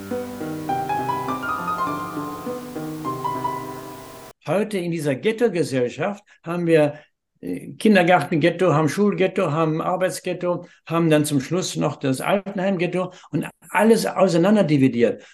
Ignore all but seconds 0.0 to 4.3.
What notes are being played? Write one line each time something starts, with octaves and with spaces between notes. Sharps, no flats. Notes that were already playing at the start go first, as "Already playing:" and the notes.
Already playing: G2
B3
D#3
C3 G5
G#5
C3
B5
C4 D6
F6
D#6
F3
D#6
C6
D3 D6
D3
B3
D#3
C3 C6
B5
C3
B5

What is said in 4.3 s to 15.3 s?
Heute in dieser Ghetto-Gesellschaft haben wir äh, Kindergarten-Ghetto, haben Schulghetto, haben Arbeitsghetto, haben dann zum Schluss noch das Altenheim-Ghetto und alles auseinanderdividiert.